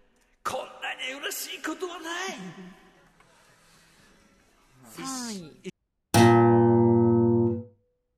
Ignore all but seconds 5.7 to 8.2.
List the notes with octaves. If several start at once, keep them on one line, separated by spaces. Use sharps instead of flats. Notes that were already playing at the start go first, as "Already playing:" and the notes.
G2 A#2